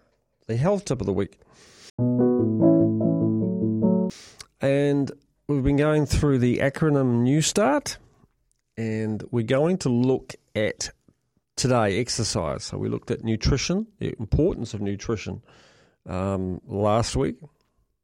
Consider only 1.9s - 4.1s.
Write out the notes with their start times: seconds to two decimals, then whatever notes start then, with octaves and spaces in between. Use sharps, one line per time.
1.98 B2
2.18 B3 F#4
2.39 A2
2.60 E3 C#4 E4
2.80 A2
3.01 E3 C#4 E4
3.21 A2
3.41 F#3 A3
3.61 A2
3.82 F#3 A3